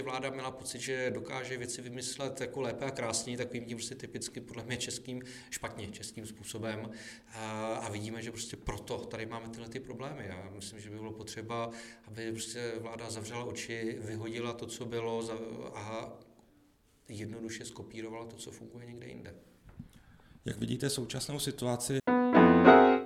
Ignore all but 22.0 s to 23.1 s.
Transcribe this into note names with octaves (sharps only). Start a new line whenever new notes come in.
B3
F2 B3 E4
C4 F#4 G#4 A#4 E5 F#5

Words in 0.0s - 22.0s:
vláda měla pocit, že dokáže věci vymyslet jako lépe a krásně, takovým tím prostě typicky podle mě českým, špatně českým způsobem. A, a vidíme, že prostě proto tady máme tyhle ty problémy. Já myslím, že by bylo potřeba, aby prostě vláda zavřela oči, vyhodila to, co bylo a jednoduše skopírovala to, co funguje někde jinde. Jak vidíte současnou situaci